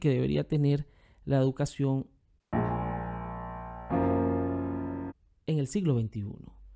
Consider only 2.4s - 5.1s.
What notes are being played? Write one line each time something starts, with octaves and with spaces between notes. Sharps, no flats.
A#1 A#2 G#3
F#1 F#2 F3 A#3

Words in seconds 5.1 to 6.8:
en el siglo XXI